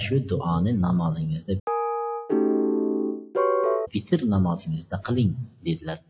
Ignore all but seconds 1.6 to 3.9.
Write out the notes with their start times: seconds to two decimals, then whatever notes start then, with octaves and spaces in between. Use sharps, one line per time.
1.67 A#4 G#5 D#6
2.30 A3 C#4 D#4 F#4 G4 A4
3.35 F#4 G4 B4 C#5 C6 C#6
3.64 A4 E5